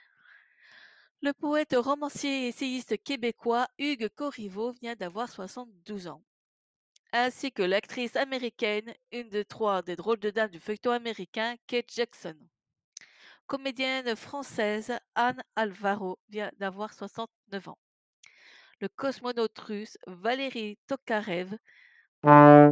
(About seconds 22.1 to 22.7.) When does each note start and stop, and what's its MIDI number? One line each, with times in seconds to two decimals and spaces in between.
22.26 22.67 50